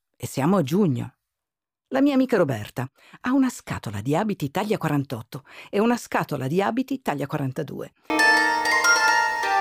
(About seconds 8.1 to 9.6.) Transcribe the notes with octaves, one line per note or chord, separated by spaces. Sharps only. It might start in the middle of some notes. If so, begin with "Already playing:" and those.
Already playing: A#3 D#4 A4
A5
A#5
A#5
C6
F6
A5
A#5
D#4 G4 A5